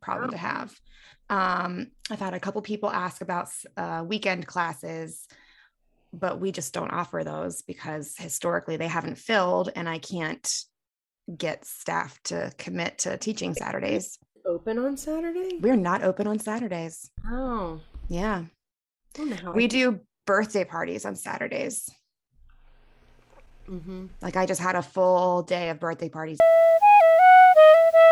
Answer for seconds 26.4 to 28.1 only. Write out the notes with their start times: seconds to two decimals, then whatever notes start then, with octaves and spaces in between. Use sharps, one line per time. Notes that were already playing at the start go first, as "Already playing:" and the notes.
Already playing: E5
26.81 G#5
27.01 E5
27.19 F#5
27.55 D#5
27.74 E5
27.93 E5